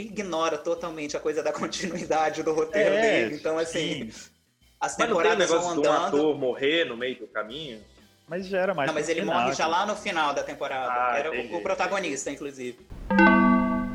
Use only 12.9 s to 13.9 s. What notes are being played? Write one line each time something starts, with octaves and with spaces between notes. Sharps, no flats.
G3
E4
B3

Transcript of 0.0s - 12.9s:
ignora totalmente a coisa da continuidade do roteiro É, dele. Então, assim, sim. as Mas não tem o temporadas vão de um andando. ator morrer no meio do caminho? Mas já era mais Não, mas ele final, morre já lá no final da temporada. Ah, Era o- entendi. o, protagonista, inclusive.